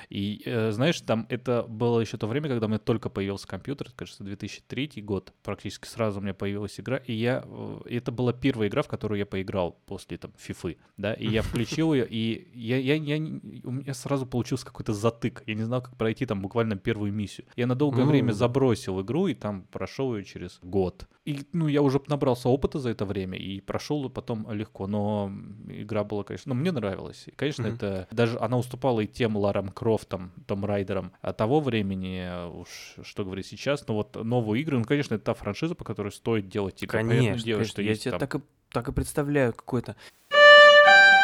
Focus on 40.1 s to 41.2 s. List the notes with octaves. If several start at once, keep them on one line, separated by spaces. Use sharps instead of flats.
D5
G5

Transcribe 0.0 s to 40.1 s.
И, э, знаешь, там это было еще то время, когда у меня только появился компьютер, это, кажется, 2003 год, практически сразу у меня появилась игра, и я... э, Это была первая игра, в которую я поиграл после, там, фифы, да, и я включил ее, и я, я, я, у меня сразу получился какой-то затык. Я не знал, как пройти там буквально первую миссию. Я на долгое Ну. время забросил игру, и там прошел ее через год. И, ну, я уже набрался опыта за это время, и прошел потом легко, но игра была, конечно, ну, мне нравилась. И, конечно, Мгм. это даже она уступала и тем Ларам Крофтам, Том Райдерам от того времени, уж что говорить сейчас, но вот новые игры, ну, конечно, это та франшиза, по которой стоит делать игры. Понятное Конечно, конечно. что есть тебе там- так и так и представляю какой-то,